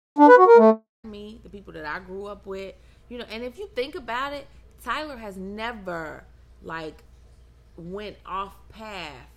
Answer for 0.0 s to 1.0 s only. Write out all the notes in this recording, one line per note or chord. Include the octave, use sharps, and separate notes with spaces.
D4
B4
F#4
A#4
A3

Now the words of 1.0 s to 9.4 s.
me, the people that I grew up with, you know. And if you think about it, Tyler has never like went off path.